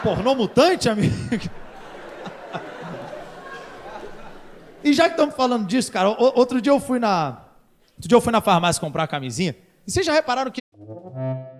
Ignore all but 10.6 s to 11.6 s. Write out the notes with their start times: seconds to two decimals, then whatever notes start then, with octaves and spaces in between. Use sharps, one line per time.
10.75 G#2
10.84 A2
10.92 F3
11.01 F#3
11.10 C3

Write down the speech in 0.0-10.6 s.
pornô mutante, amigo? E já que estamos falando disso, cara, outro dia eu fui na. Outro dia eu fui na farmácia comprar camisinha. E vocês já repararam que